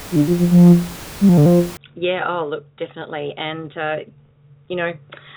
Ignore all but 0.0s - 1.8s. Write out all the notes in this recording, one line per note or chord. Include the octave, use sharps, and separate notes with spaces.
F3
D3
F3
F3
F3
G3
F3
D3
F3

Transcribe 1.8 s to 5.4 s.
Yeah. Oh, look, definitely, and uh, you know.